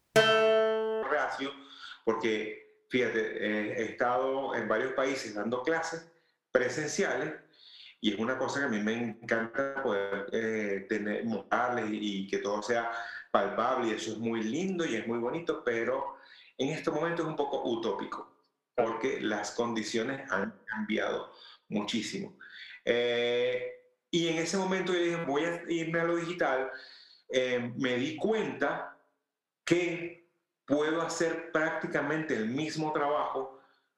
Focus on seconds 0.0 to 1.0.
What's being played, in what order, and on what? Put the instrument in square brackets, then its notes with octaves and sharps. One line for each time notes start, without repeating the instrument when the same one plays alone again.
[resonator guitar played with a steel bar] A3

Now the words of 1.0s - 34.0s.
reacio porque, fíjate, he estado en varios países dando clases presenciales y es una cosa que a mí me encanta poder eh, tener, mostrarles y, que todo sea palpable y eso es muy lindo y es muy bonito, pero en este momento es un poco utópico porque las condiciones han cambiado muchísimo. Eh, y en ese momento yo dije, voy a irme a lo digital. Eh, me di cuenta que puedo hacer prácticamente el mismo trabajo